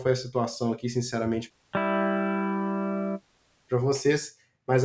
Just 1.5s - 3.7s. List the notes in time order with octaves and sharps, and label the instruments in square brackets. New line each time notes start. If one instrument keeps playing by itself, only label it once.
[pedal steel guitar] G3 E4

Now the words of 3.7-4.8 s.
para vocês, mas